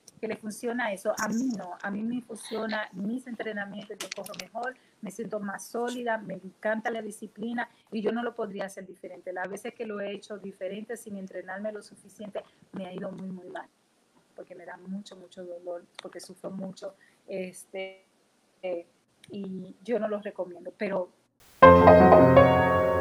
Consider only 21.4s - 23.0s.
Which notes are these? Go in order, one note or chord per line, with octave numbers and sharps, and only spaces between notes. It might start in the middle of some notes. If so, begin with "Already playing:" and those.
F2 C5
F2
D#5
F#3
D#5
C3
C#5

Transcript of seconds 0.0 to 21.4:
que le funciona eso. A mí no, a mí me funciona mis entrenamientos, yo corro mejor, me siento más sólida, me encanta la disciplina y yo no lo podría hacer diferente. Las veces que lo he hecho diferente sin entrenarme lo suficiente, me ha ido muy, muy mal, porque me da mucho, mucho dolor, porque sufro mucho. Este, eh, y yo no lo recomiendo, pero